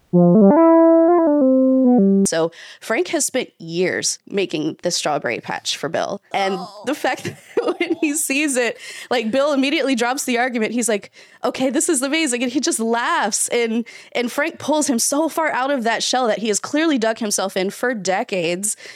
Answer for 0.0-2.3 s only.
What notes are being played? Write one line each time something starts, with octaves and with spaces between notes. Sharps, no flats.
F3
A3
G3
D4
E4
F4
E4
D4
C4
B3
G3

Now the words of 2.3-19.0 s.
So Frank has spent years making the strawberry patch for Bill. And oh. the fact that when he sees it, like Bill immediately drops the argument. He's like, okay, this is amazing. And he just laughs. And and Frank pulls him so far out of that shell that he has clearly dug himself in for decades